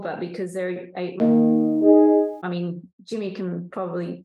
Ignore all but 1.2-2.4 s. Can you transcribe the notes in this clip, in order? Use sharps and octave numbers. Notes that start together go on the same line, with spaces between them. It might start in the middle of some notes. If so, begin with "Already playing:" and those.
Already playing: D#3 A#3 D#4
D#4 G#4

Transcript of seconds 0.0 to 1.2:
But because they're, I